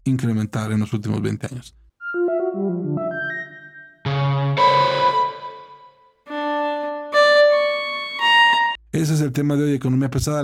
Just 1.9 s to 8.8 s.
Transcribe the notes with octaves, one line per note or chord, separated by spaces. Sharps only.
F6
F4
E5
F#4
G3
F3
D3
E5
G6
A#6
C#3
A4 C5 C#5 B5
D4
D5
C#6
A#5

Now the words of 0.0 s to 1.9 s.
incrementar en los últimos 20 años.